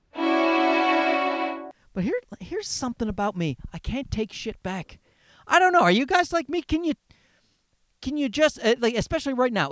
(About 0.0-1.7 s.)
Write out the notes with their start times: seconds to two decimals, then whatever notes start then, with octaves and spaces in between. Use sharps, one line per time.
0.16 C#4 D4 E4 F#4